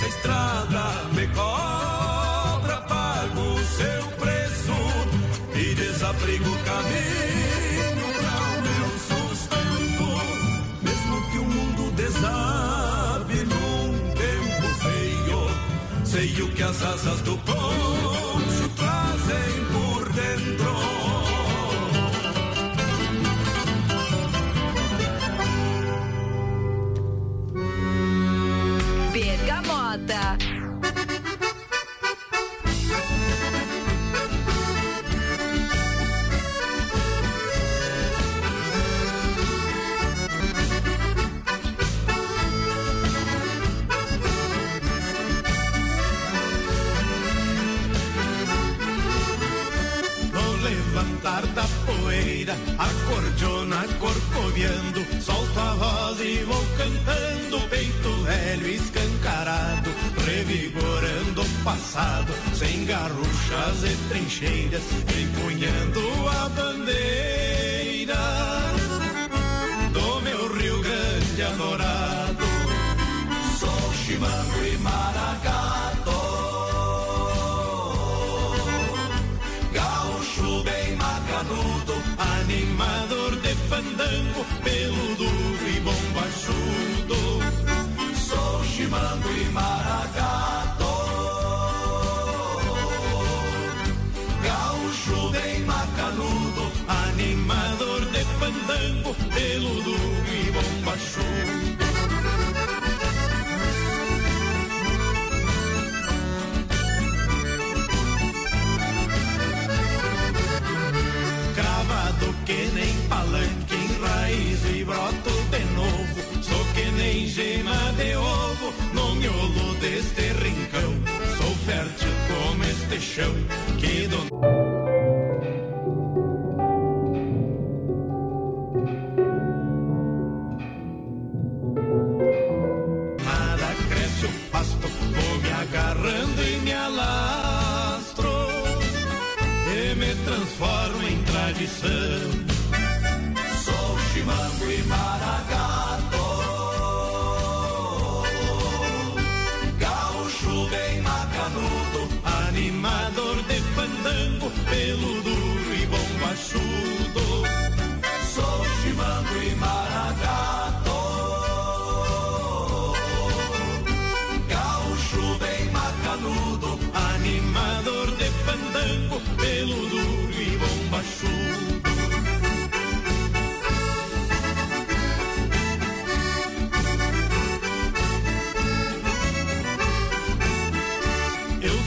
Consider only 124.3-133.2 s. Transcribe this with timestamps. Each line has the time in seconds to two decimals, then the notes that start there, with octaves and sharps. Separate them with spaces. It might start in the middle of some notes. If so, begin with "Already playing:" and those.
Already playing: C2 F#3 A4
124.42 C2 D5
124.72 F#3
124.86 C5
125.00 C3
125.29 D3 B4
125.58 D3
125.73 G4
125.86 G1 F#4
126.00 G4
126.15 F#2 F#4
126.44 F#2
126.59 G4
126.73 G1
127.02 F#2
127.31 F#1
127.60 F#2
127.88 F#2 F#4
128.10 G4
128.17 F#3
128.31 G4
128.46 F#3
128.53 G4
128.74 C3 F#4
129.04 F#3
129.18 F#4
129.32 D2
129.61 D2
129.89 D2
130.18 F#3
130.47 B2
130.76 E2
131.05 B2
131.34 F#1
131.63 B2
131.76 A4
131.91 B2
132.20 F#3 C5
132.49 E2
132.63 B4
132.77 E2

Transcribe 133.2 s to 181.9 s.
nada cresce o pasto. Vou me agarrando e me alastro, e me transformo em tradição. Sou chimango e maragato. Gaúcho bem macanudo, animador de fandango, pelo duro e bombachudo. Sou chimango e maragato. Animador de fandango, pelo duro e bombachudo. Eu